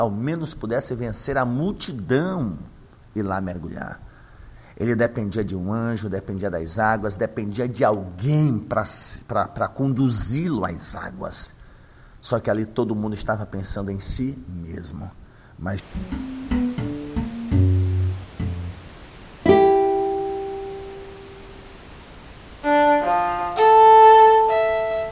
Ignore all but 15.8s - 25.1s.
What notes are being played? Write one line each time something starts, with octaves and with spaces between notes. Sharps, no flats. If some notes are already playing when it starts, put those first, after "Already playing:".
F#3
C4
B3
D3
A#3
F#2
F2
E4 G4
D4
F3
A4
E5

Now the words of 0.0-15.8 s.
ao menos pudesse vencer a multidão e lá mergulhar. Ele dependia de um anjo, dependia das águas, dependia de alguém para conduzi-lo às águas. Só que ali todo mundo estava pensando em si mesmo. Mas